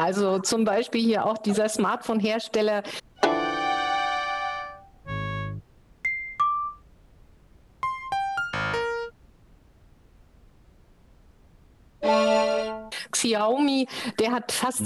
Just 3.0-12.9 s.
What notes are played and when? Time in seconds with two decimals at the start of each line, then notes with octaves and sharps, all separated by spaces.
3.23 D3 E3 F3 D5 F#5 G5
5.07 G#1 C#5
6.05 C7
6.40 D6
7.83 C6
8.12 G5
8.37 F6
8.53 G#1
8.74 A#4
12.02 A3 D5 F6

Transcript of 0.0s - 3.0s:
Also zum Beispiel hier auch dieser Smartphone-Hersteller